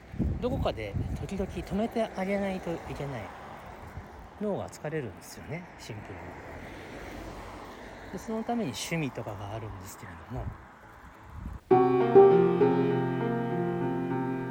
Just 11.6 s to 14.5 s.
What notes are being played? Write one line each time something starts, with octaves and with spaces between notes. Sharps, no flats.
C3 F#4
A#3
G4
F3
C3 G#4
C3
A#3
F3
C3
C3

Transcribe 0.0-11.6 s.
どこかで時々止めてあげないといけない脳が疲れるんですよね。シンプルに。でそのために趣味とかがあるんですけれども